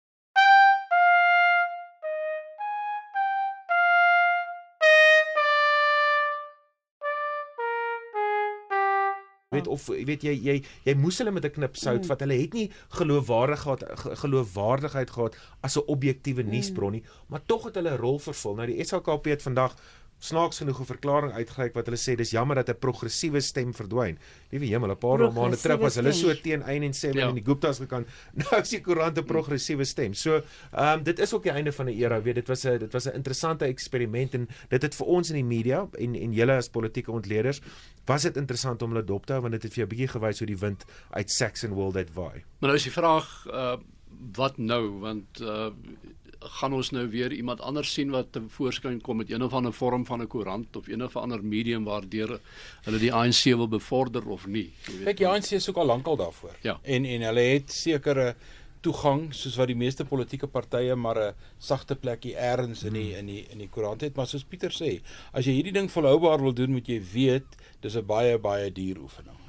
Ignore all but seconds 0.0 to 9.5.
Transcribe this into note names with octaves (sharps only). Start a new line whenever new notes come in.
G5
F5
D#5
G#5
G5
F5
D#5
D5
D5
A#4
G#4
G4